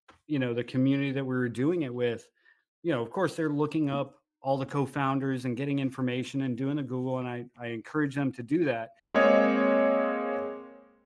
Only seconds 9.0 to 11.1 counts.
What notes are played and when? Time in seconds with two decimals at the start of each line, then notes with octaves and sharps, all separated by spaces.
9.14 G#3 A#3 C4 G#4 C#5 D#5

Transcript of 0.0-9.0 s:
you know, the community that we were doing it with, you know, of course they're looking up all the co-founders and getting information and doing the Google, and I I encourage them to do that.